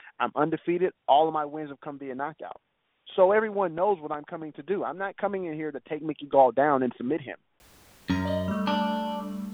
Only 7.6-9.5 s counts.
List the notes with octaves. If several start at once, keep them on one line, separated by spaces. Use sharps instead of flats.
F#2 C#4 A#5
D5 D#5
G3 A3
D4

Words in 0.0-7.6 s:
I'm undefeated. All of my wins have come via knockout. So everyone knows what I'm coming to do. I'm not coming in here to take Mickey Gall down and submit him.